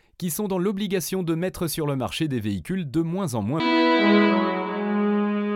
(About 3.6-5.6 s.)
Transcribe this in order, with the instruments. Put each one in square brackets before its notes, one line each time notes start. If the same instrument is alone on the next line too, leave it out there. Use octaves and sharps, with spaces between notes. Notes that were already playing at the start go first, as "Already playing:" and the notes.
Already playing: [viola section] B3 [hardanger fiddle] E4
[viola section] G#3
F#3
G#3